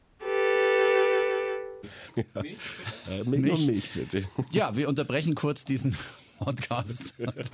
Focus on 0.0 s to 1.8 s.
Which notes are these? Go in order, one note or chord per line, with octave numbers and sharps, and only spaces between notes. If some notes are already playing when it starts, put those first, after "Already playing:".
G4 A4 B4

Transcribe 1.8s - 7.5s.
Ja. Äh, Milch. Milch, bitte. ja, wir unterbrechen kurz diesen Podcast.